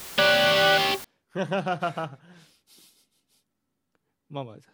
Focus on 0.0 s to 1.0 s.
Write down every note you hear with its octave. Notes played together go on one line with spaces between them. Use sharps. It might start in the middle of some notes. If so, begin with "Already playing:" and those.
G4 C#5 D5 F#6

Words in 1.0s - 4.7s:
まあまあ